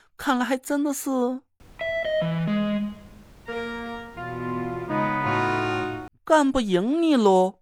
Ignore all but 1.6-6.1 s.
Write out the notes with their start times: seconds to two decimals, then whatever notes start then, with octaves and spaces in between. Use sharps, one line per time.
1.81 E5
2.05 D#5
2.22 E3
2.47 G#3
3.48 A#3 A#4
4.17 E2 B2 F4
4.89 C#3 G#3 B3 D#4
5.25 A2 D#4 F4 F#4